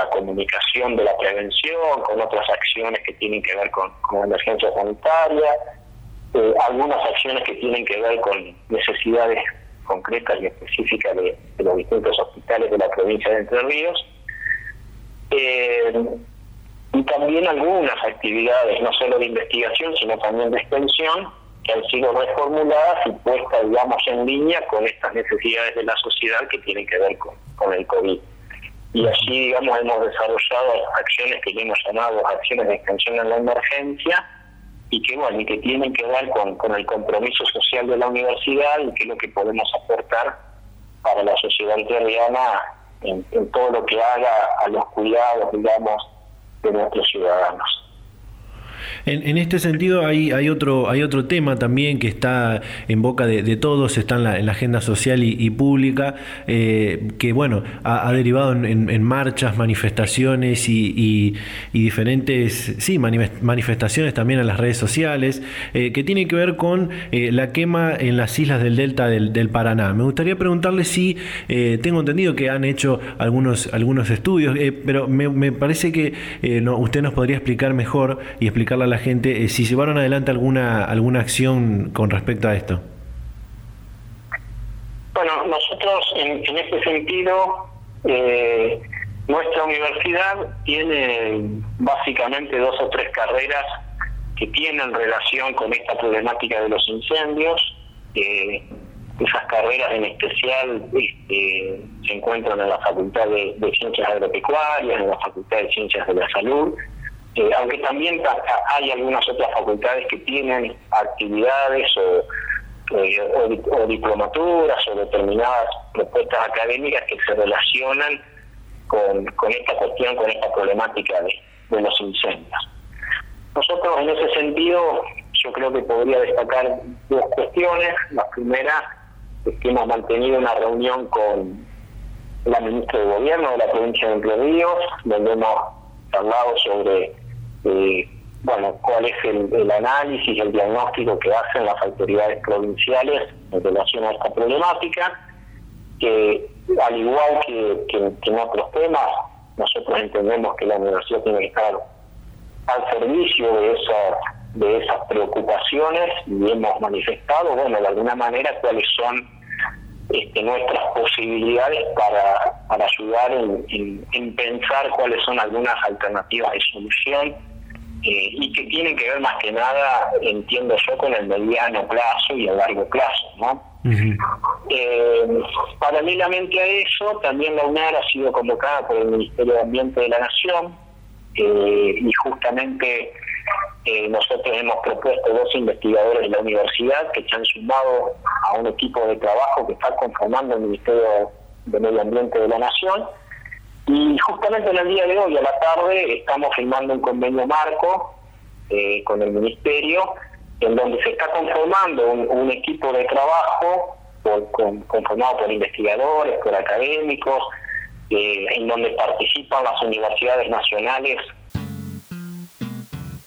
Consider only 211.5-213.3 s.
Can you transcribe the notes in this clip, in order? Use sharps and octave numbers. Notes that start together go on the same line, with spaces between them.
F#2 C#3 G#3 A3
F3
B2 G#3 A#3
C2 F2 D3